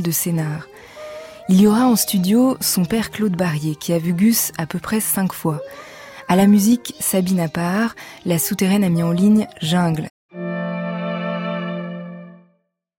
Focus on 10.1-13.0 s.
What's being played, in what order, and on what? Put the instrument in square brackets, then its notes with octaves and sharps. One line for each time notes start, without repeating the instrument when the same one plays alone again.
[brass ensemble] F3 [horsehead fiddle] A3 D5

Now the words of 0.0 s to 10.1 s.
de Sénart. Il y aura en studio son père Claude Barrier qui a vu Gus à peu près cinq fois. À la musique, Sabine Appart, la souterraine a mis en ligne Jungle.